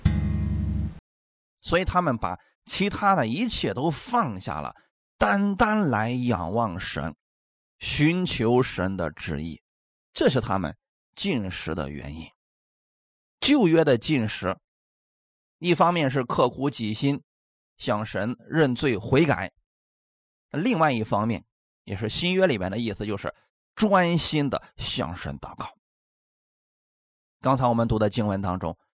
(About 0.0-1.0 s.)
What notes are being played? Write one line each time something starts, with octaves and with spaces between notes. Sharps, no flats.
D2 G2 E3 G#3